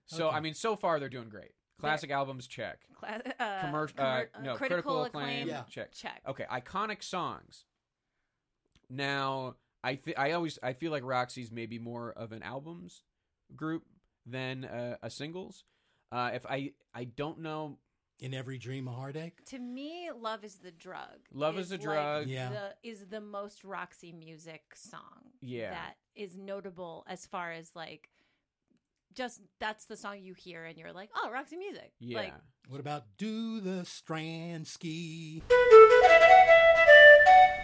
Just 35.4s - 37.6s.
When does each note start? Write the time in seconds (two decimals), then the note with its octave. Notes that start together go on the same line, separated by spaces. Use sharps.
35.50 B4
35.70 A4
35.90 B4
36.03 F#5
36.08 E5
36.21 E5
36.29 F#5
36.47 E5
36.75 E5
36.87 D5
37.26 F#5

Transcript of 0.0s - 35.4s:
So Okay. I mean, so far they're doing great. Classic albums, check. Cla- uh, Commercial, commer- uh, no, critical, acclaim. Yeah. check. Check. Okay, iconic songs. Now, I th- I always I feel like Roxy's maybe more of an albums group than uh, a singles. Uh, if I I don't know, In every dream, a heartache. To me, "Love Is the Drug." Love is the like Drug. Yeah. The, is the most Roxy music song. Yeah. that is notable as far as like just that's the song you hear and you're like, oh, Roxy Music. Yeah. Like, What about Do the Strand Ski?